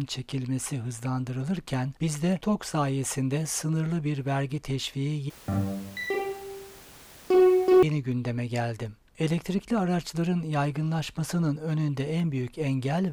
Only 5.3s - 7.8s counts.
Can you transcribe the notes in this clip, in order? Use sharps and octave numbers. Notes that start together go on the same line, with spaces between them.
G2
B6
G4
F#4
F#4